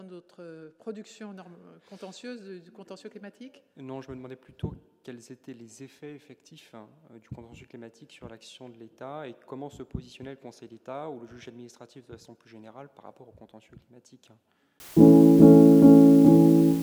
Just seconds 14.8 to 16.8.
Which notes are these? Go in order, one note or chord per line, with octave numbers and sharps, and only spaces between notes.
E3 A3 C#4
E3 A3 C#4
E3 A3 C#4
E3 A3 C#4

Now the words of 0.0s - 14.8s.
notre production contentieuse du contentieux climatique? Non, je me demandais plutôt quels étaient les effets effectifs hein, du contentieux climatique sur l'action de l'État et comment se positionnait le Conseil d'État ou le juge administratif de façon plus générale par rapport au contentieux climatique.